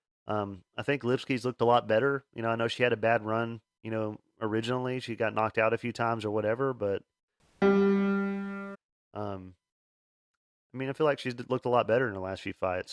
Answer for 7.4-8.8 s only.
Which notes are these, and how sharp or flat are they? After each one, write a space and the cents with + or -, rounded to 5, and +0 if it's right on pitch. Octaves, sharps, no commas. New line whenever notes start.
G3 +15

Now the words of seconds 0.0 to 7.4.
Um, I think Lipski's looked a lot better. You know, I know she had a bad run, you know, originally. She got knocked out a few times or whatever, but